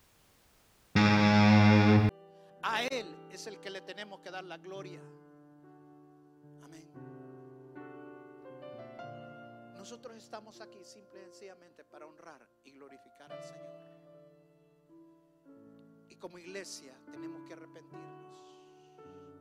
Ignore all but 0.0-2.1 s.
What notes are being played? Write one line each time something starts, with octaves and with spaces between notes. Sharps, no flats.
G#2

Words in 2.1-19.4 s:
A Él es el que le tenemos que dar la gloria. Amén. Nosotros estamos aquí simple y sencillamente para honrar y glorificar al Señor. Y como iglesia tenemos que arrepentirnos.